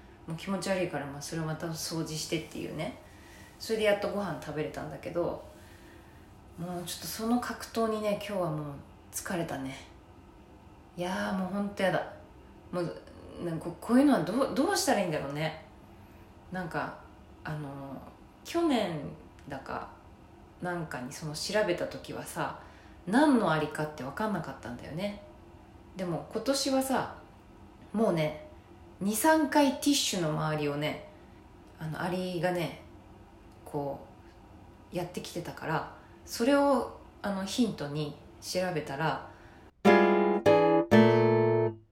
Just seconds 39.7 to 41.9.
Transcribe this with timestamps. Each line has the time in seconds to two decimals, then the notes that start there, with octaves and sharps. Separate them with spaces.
39.85 G3 G#3 B3 E4 F4 G#4
40.46 E3 D4 G#4
40.91 A#2 A3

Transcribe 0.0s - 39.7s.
もう気持ち悪いからまあそれをまた掃除してっていうね。それでやっとご飯食べれたんだけどもうちょっとその格闘にね今日はもう疲れたね。いやもうほんとやだ。もうなんかこういうのはどうどうしたらいいんだろうね。なんかあの去年だかなんかにその調べた時はさ何のありかって分かんなかったんだよね。でも今年はさもうね 23回ティッシュの周りをね あのアリがねこうやってきてたからそれをあのヒントに調べたら